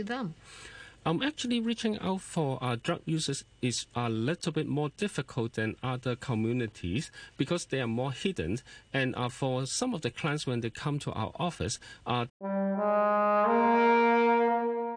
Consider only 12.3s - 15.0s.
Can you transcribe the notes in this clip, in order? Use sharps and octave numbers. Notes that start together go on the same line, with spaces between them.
G3
G#3
A#3
A#3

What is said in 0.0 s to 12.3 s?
them? I'm actually reaching out for uh, drug users is a little bit more difficult than other communities because they are more hidden. And uh, for some of the clients, when they come to our office, uh,